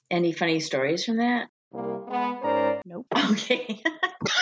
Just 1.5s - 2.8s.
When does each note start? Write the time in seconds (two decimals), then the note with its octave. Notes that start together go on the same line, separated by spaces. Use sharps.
1.73 C2 A#3
2.08 G#3 B3
2.42 G#2 C#4 A#4 C5 D5 A#5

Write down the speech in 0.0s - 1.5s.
Any funny stories from that?